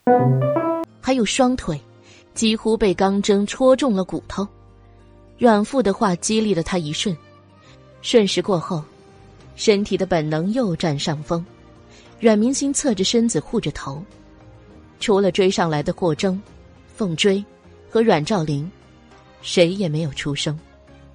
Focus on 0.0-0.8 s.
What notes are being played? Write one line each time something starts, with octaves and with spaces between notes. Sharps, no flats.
B3
C3
D5
E4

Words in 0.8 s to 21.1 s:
还有双腿，几乎被钢针戳中了骨头。阮父的话激励了他一瞬，瞬时过后，身体的本能又占上风。阮明星侧着身子护着头，除了追上来的霍征、凤追和阮兆林，谁也没有出声。